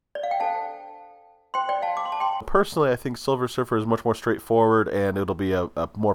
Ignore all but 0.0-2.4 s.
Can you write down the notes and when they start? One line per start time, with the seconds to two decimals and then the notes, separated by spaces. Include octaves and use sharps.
0.15 D5
0.23 F5
0.31 G5
0.40 D4 A4 C5 F5 A5
1.54 F4 C5 G5 C6
1.69 D5 G5
1.82 F5 A5
1.97 D6
2.05 C6
2.12 A5
2.20 G5 C6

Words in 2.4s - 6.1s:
Personally, I think Silver Surfer is much more straightforward, and it'll be a, a more